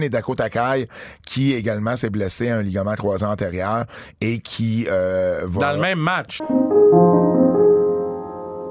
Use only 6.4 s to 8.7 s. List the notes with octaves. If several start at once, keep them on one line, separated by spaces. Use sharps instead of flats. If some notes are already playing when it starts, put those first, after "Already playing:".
Already playing: D#4
C4
G#4
F3
D#4
C4
G#4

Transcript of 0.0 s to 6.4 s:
Et Dakota Kai, qui également s'est blessé à un ligament croisé antérieur et qui euh, va... Dans le même match.